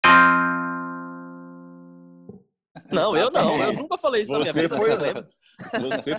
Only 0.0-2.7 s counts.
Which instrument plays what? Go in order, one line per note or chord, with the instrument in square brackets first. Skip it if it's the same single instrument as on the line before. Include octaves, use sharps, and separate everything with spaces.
[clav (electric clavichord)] F3 C4 D#5